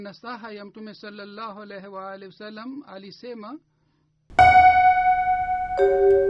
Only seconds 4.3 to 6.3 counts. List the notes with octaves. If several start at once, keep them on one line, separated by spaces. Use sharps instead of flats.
F#5
G4 C#5